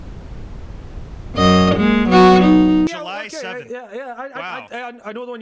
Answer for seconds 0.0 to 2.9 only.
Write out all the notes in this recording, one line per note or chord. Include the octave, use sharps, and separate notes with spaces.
F#2 D#5
G#3 A#3
F#3 B3 F#4
D#4